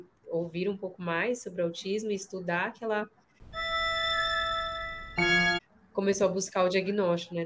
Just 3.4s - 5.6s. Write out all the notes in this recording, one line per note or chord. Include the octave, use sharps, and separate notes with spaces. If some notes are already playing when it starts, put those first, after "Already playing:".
E5 A6
F3 F6 G#6 C#7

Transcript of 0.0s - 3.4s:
ouvir um pouco mais sobre autismo e estudar que ela